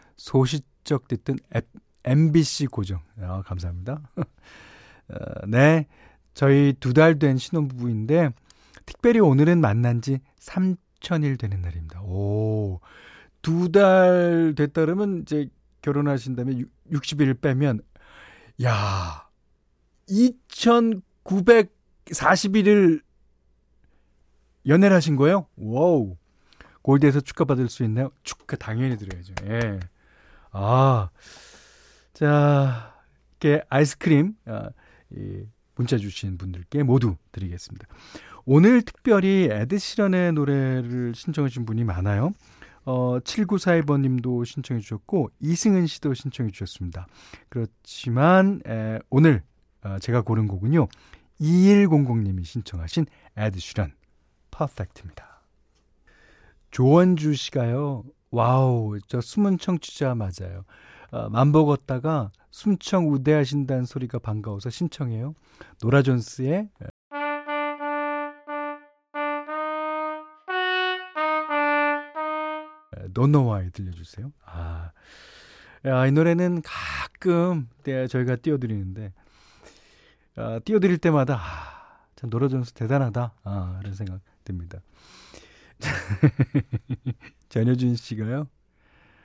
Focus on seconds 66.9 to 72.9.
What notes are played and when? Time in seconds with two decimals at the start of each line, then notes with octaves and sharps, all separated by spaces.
67.13 D4
67.47 D4
67.80 D4
68.48 D4
69.15 D4
69.48 D#4
70.49 F#4
71.16 D#4
71.49 D4
72.16 D#4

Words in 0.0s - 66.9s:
소시적 듣던 MBC 고정. 아, 감사합니다. 어, 네. 저희 두달된 신혼부부인데, 특별히 오늘은 만난 지 3천일 되는 날입니다. 오. 두달 됐다 그러면 이제 결혼하신 다음에 60일 빼면, 야 2,941일 연애를 하신 거예요? 와우. 골디에서 축하받을 수 있나요? 축하 당연히 드려야죠. 예. 아. 자, 이렇게 아이스크림, 아, 이 문자 주신 분들께 모두 드리겠습니다. 오늘 특별히 에드시런의 노래를 신청해 주신 분이 많아요. 어, 7941번 님도 신청해 주셨고, 이승은 씨도 신청해 주셨습니다. 그렇지만, 에, 오늘, 어, 제가 고른 곡은요, 2100 님이 신청하신 에드시런, Perfect입니다. 조원주 씨가요, 와우, 저 숨은 청취자 맞아요. 어, 만보 걷다가 숨청 우대하신다는 소리가 반가워서 신청해요. 노라 존스의